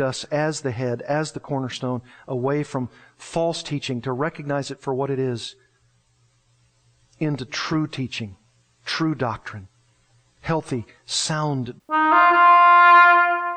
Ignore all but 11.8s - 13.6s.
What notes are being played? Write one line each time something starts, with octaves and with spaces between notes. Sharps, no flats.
D#4
F4
F4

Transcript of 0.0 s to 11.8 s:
us as the head, as the cornerstone, away from false teaching, to recognize it for what it is, into true teaching, true doctrine, healthy, sound